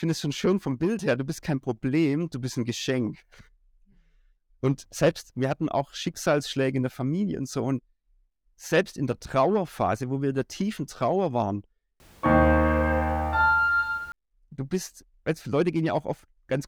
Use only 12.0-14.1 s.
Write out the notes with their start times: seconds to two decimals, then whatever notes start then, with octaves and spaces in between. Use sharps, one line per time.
12.23 D#2 D#4 C5 C#6
13.33 A5 F6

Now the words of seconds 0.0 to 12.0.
finde es schon schön vom Bild her, du bist kein Problem, du bist ein Geschenk. Und selbst, wir hatten auch Schicksalsschläge in der Familie und so. Und selbst in der Trauerphase, wo wir in der tiefen Trauer waren,